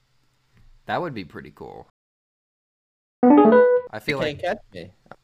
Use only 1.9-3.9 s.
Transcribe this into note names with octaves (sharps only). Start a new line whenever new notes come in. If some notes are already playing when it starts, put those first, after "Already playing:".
B3
D4
G#4
A3
B4